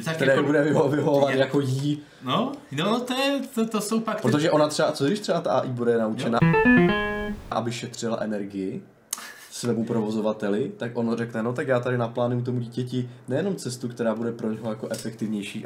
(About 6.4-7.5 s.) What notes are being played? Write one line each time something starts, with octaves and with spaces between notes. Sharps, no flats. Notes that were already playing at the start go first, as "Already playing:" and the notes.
E3
A4
B3
F3
G#3